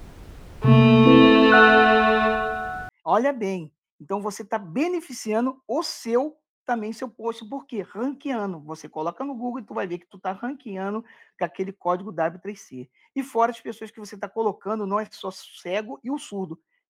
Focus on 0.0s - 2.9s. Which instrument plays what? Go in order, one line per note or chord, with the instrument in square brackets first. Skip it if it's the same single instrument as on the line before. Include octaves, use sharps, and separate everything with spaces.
[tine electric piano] C3 A#3 [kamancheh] A3
[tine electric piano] C4 E4 B4
F#5 E6 F#6